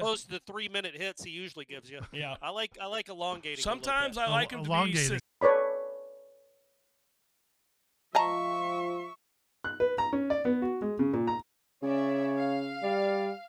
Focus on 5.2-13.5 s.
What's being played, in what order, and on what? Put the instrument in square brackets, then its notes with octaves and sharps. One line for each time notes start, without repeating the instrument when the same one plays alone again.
[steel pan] A4 B4 C#5 D5 B5
[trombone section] F3 F4 [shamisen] D#5 A5 A#5 [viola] E5 C#6
[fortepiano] F#6
B4
A#5
C#4
D5
B3
F#4
G#3
C#3
A#2
A#5
[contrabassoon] C#3 [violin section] C#4 D5 E5 [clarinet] C#5
[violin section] F5 F6
[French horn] G3 [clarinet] D5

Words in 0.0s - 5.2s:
opposed to the three minute hits he usually gives you. Yeah. I like I like elongating. Sometimes. I like him to be elongating it.